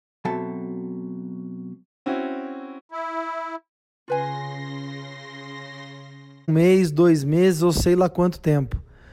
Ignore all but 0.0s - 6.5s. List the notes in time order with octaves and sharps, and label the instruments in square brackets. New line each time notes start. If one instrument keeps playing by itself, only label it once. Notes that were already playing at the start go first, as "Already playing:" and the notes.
[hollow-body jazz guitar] B2 F#3 C4 A4 E5 A5
[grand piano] C4 C#4 E4 F#4
[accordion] E4
[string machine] C#3 C6 A#6 [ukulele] F4 B4 G#5